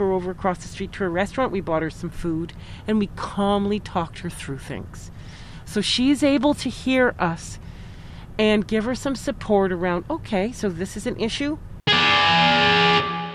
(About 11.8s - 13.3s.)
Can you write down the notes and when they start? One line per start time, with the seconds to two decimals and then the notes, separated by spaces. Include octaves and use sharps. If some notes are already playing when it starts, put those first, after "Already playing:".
11.88 G#4 D5